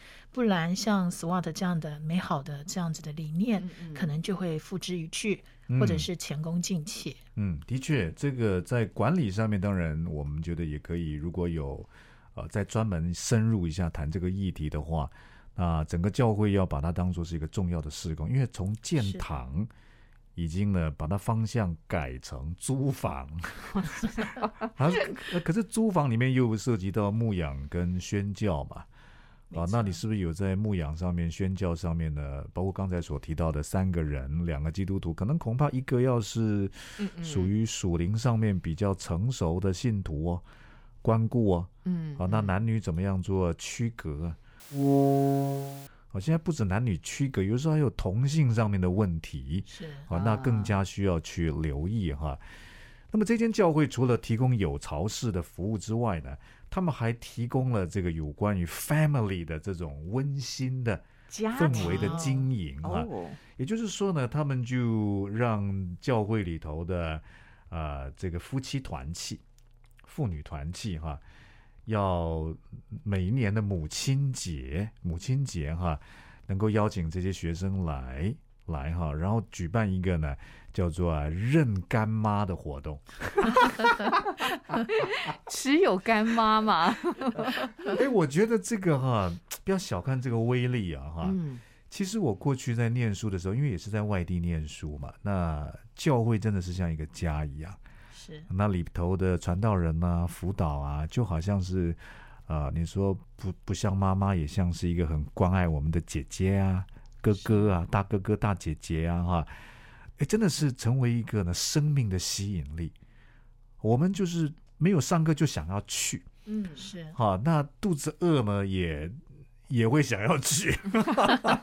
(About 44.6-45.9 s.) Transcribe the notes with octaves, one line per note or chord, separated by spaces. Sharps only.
C#3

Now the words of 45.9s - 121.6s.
啊，现在不止男女区隔，有时候还有同性上面的问题，是啊，那更加需要去留意哈。那么这间教会除了提供有巢式的服务之外呢，他们还提供了这个有关于 family 的这种温馨的氛围的经营啊。哦，也就是说呢，他们就让教会里头的呃这个夫妻团契、妇女团契哈，要每一年的母亲节，母亲节哈，能够邀请这些学生来来哈，然后举办一个呢叫做啊认干妈的活动。只有干妈嘛，哎，我觉得这个哈，不要小看这个威力啊哈。嗯其实我过去在念书的时候，因为也是在外地念书嘛，那教会真的是像一个家一样。是。那里头的传道人啊、辅导啊，就好像是，呃，你说不不像妈妈，也像是一个很关爱我们的姐姐啊、哥哥啊、大哥哥、大姐姐啊，哈，哎，真的是成为一个呢生命的吸引力。我们就是没有上课就想要去，嗯是。哈，那肚子饿嘛也也会想要去，